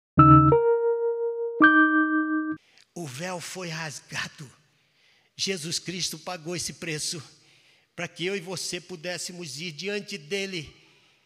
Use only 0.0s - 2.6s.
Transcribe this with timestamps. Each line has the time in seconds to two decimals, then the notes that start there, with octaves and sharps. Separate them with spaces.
0.17 D#2 C#3 D#4 E6
0.52 A#4
1.60 D#4 D6 G6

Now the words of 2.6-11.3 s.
O véu foi rasgado. Jesus Cristo pagou esse preço para que eu e você pudéssemos ir diante dele